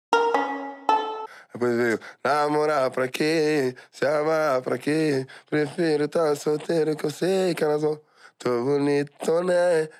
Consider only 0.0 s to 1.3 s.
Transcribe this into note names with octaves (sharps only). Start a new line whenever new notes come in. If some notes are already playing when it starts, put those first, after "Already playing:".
A#4
C#4
A4